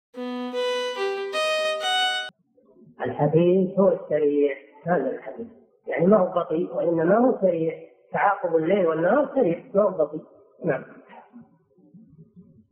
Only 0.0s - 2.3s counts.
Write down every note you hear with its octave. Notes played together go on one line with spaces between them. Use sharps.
B3
B4
G4
D#5
F#5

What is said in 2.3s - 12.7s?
الحديث هو السريع. هذا الحديث. يعني ما هو بطيء وإنما هو سريع. تعاقب الليل والنهار سريع هو نعم